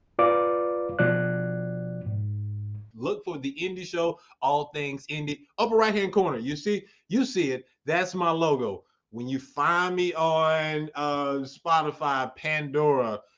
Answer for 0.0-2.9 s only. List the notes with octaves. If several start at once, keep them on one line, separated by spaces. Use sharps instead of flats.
F4 B4 D5 F5 D6
B2 F3 D5 F#6
G#2